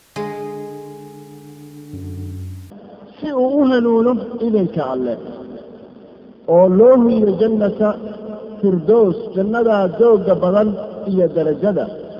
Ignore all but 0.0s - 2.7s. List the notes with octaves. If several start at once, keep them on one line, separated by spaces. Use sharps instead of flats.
D3 G#3
F#2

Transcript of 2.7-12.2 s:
si uu u hanuuno idinka alle oo loo huyo jannata firdows jannadaa dooga badan iyo